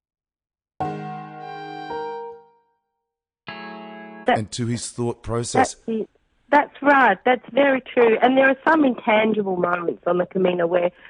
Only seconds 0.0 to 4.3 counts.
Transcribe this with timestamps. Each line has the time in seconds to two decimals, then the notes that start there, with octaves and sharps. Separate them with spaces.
0.80 D#3 G#3 F#5
1.42 G5
1.90 A#4
3.48 F#3 A3 E4 G#4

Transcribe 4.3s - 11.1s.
that- and to his thought process. That's. That's right. That's very true. And there are some intangible moments on the Camino where